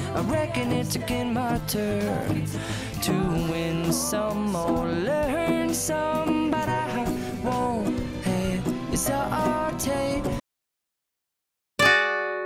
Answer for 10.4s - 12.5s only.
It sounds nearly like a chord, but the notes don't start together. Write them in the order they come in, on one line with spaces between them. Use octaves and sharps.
D5 G#4 F#4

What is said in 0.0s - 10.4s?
I reckon it's again my turn to win some or learn some, but I won't hesitate